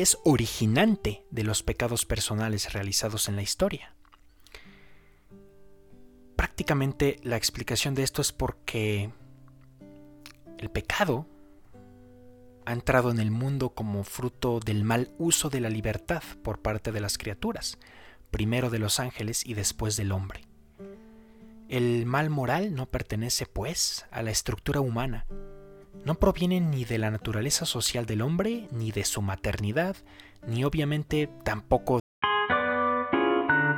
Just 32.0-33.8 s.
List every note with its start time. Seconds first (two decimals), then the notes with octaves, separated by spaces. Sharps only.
32.24 G#4 C6
32.50 B3 B4 D5 D6
33.13 C#4 E4 F4 G#4
33.49 D3 A#5 F#6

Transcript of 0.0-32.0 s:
es originante de los pecados personales realizados en la historia. Prácticamente la explicación de esto es porque el pecado ha entrado en el mundo como fruto del mal uso de la libertad por parte de las criaturas, primero de los ángeles y después del hombre. El mal moral no pertenece, pues, a la estructura humana. No proviene ni de la naturaleza social del hombre, ni de su maternidad, ni obviamente tampoco